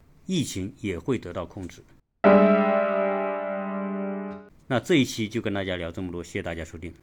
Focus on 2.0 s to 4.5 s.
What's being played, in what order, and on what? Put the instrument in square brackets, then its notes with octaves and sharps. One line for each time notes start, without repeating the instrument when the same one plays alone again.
[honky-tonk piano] G3 G#3 D4 E5